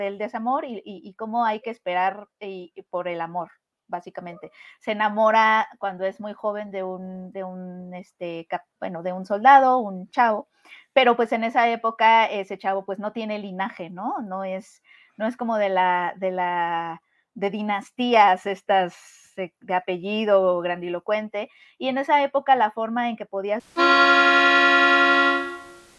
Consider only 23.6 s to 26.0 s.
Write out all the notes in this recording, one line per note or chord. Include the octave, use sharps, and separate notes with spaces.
C#4 F4